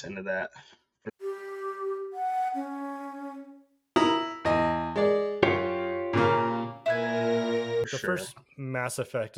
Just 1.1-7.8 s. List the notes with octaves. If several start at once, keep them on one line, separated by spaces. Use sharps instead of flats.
G4
F#5
C#4
E4 A#5 D#6
E2 D#5
G#3 D5
F#2 F4 G4 C#5
A#2 C#3 A#3
A#2 E4 A#4 B4 G#5 A#6